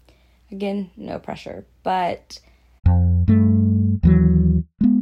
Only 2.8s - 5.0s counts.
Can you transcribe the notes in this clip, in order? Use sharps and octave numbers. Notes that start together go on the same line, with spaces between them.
F2
G2 A3
D#2 E3 F#3
G#3 B3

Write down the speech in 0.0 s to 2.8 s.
again, no pressure. But